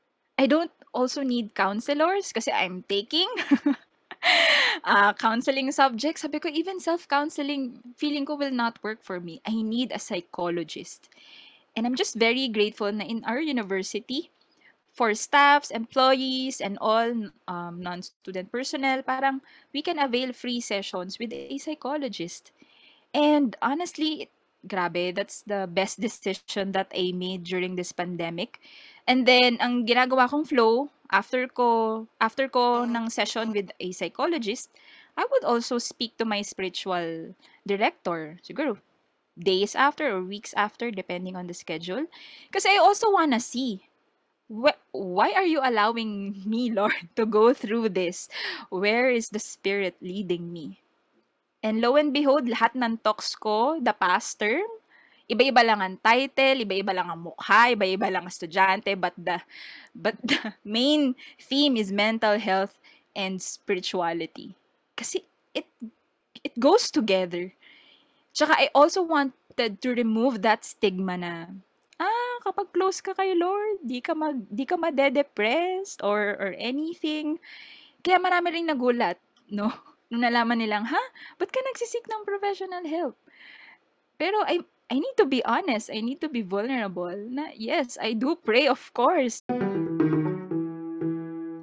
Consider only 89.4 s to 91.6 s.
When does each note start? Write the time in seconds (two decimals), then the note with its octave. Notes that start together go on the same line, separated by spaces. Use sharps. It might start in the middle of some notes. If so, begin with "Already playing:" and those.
89.49 B3
89.61 G3
89.75 E3
89.86 E3
90.00 D#3
90.13 D#3
90.25 F#3
90.51 E3
91.01 E3